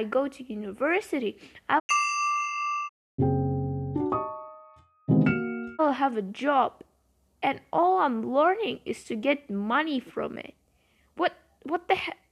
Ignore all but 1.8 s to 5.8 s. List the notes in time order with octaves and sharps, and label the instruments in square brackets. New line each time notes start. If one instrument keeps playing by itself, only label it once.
[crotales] D6 C7 E7 F7
[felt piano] F#1 C4 G#4 G5
D4 F#4
D#5 A5 C#6 D#6
C3 D#3 E3 G#3 B3 C4
A#3 F#4 F6 C#7 E7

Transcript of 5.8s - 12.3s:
will have a job. And all I'm learning is to get money from it. What what the he-